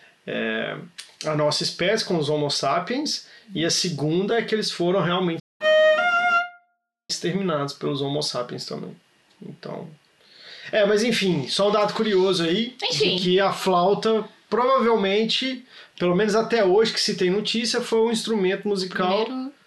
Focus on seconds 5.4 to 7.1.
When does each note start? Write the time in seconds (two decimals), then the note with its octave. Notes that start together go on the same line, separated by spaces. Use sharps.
5.62 D#5
5.97 F5